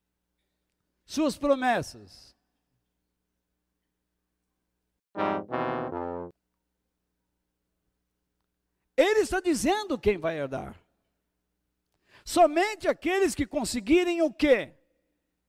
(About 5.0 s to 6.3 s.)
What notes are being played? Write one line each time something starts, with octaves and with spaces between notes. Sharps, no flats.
F2 G#2 G3 D#4
D#2 B2 E3 C4
F2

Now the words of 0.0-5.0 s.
suas promessas.